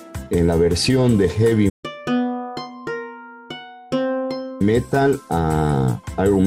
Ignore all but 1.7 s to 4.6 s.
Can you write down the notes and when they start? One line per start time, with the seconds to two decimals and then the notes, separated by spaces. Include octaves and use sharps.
1.85 D5
2.07 B3
2.57 C6
2.87 A#4
3.50 F#5
3.92 C4
4.31 C6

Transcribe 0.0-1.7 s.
en la versión de heavy